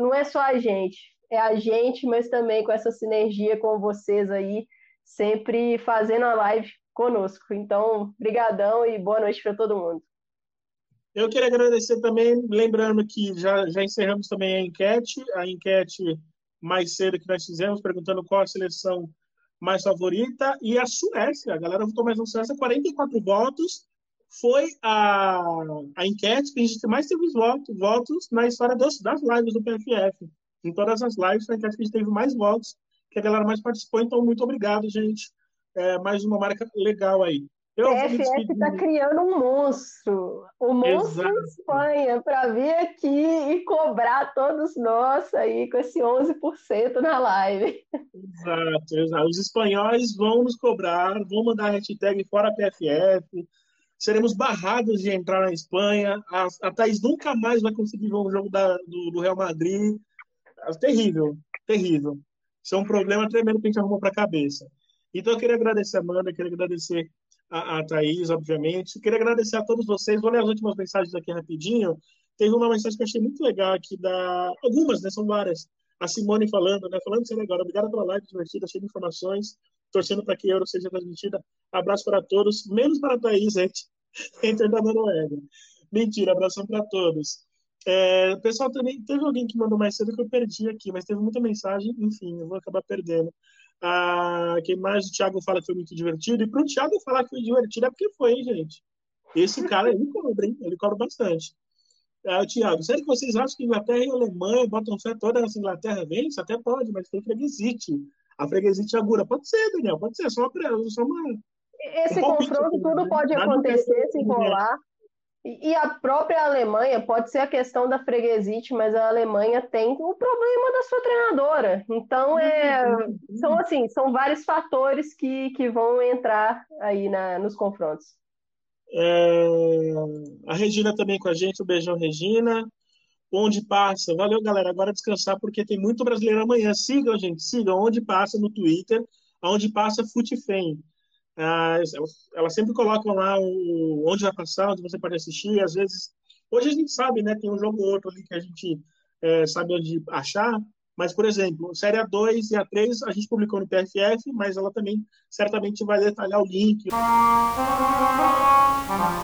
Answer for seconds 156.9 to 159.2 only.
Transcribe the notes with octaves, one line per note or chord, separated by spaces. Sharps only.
A#3
C4
C#4
C4
C#4
C4
D#4
C#4
G3
F3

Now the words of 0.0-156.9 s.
não é só a gente. É a gente, mas também com essa sinergia com vocês aí, sempre fazendo a live conosco. Então, brigadão e boa noite para todo mundo. Eu queria agradecer também, lembrando que já, já encerramos também a enquete, a enquete mais cedo que nós fizemos, perguntando qual a seleção mais favorita, e a Suécia, a galera votou mais na Suécia, 44 votos, foi a, a enquete que a gente mais teve votos, votos na história dos, das lives do PFF. Em todas as lives, foi a enquete que a gente teve mais votos, que a galera mais participou, então muito obrigado, gente. É, mais uma marca legal aí. O PFF está criando um monstro, o monstro Exato. Espanha, para vir aqui e cobrar todos nós aí com esse 11% na live. Exato, exato. Os espanhóis vão nos cobrar, vão mandar a hashtag fora PFF, seremos barrados de entrar na Espanha, a, a Thaís nunca mais vai conseguir ver um jogo da, do, do Real Madrid. Terrível, terrível. Isso é um problema tremendo que a gente arrumou para a cabeça. Então eu queria agradecer a Amanda, queria agradecer a, a Thaís, obviamente. Queria agradecer a todos vocês. Vou ler as últimas mensagens aqui rapidinho. Teve uma mensagem que eu achei muito legal aqui da. Algumas, né? São várias. A Simone falando, né? Falando sério agora. Obrigada pela live divertida, cheia de informações. Torcendo para que a Euro seja transmitida. Abraço para todos, menos para a Thaís, gente. Entre da Noruega. Mentira, abração para todos. É, pessoal, também teve alguém que mandou mais cedo que eu perdi aqui, mas teve muita mensagem, enfim, eu vou acabar perdendo. Ah, quem mais? O Thiago fala que foi muito divertido. E para o Thiago falar que foi divertido é porque foi, hein, gente. Esse cara, ele cobra, hein? Ele cobra bastante. Ah, Thiago, sério que vocês acham que Inglaterra e Alemanha botam fé toda nessa Inglaterra vence? Até pode, mas tem freguesite. A freguesite agura. Pode ser, Daniel, pode ser. Só uma, só uma Esse um confronto, tudo pode acontecer se rolar. E a própria Alemanha, pode ser a questão da freguesite, mas a Alemanha tem o problema da sua treinadora. Então, é, são assim, são vários fatores que, que vão entrar aí na, nos confrontos. É, a Regina também com a gente, um beijão, Regina. Onde passa, valeu galera, agora descansar porque tem muito brasileiro amanhã. Sigam, gente, sigam onde passa no Twitter, onde passa Futefem. Ah, elas sempre colocam lá o, onde vai passar, onde você pode assistir. Às vezes, hoje a gente sabe, né? Tem um jogo ou outro ali que a gente é, sabe onde achar. Mas, por exemplo, série A2 e A3 a gente publicou no PFF, mas ela também certamente vai detalhar o link,